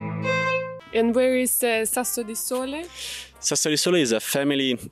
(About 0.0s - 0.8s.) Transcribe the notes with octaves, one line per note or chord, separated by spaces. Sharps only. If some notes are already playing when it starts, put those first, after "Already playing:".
Already playing: A2 E3
C5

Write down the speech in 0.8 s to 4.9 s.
And where is uh, Sasso di Sole? Sasso di Sole is a family